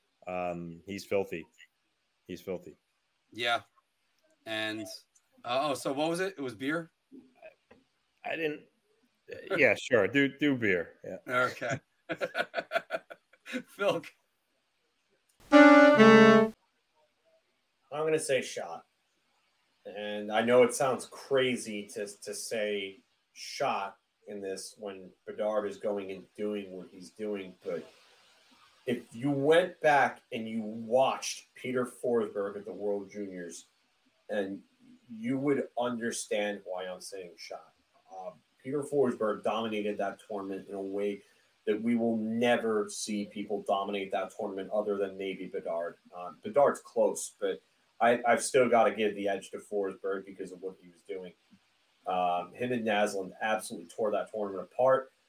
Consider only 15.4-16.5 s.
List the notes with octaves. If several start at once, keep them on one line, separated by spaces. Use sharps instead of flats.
C#4 D4
C#3 G#3 A3